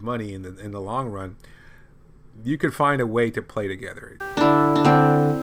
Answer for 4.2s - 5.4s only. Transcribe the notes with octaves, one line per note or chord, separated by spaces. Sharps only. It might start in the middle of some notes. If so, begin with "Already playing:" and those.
Already playing: G4
D3 D4 E4
D4
D3 C4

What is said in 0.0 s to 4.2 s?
money in the in the long run you can find a way to play together.